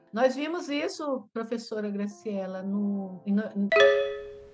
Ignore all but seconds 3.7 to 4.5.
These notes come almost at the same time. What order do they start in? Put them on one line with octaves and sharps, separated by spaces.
E5 G#4 C#5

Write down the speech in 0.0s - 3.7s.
Nós vimos isso, professora Graciela, no, em,